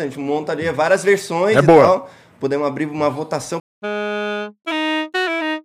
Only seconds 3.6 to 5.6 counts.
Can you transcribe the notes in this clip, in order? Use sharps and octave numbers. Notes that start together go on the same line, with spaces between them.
G#3
E4
D#4
F#4
E4
D#4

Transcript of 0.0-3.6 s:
A gente montaria várias versões É e boa. tal. Podemos abrir uma votação.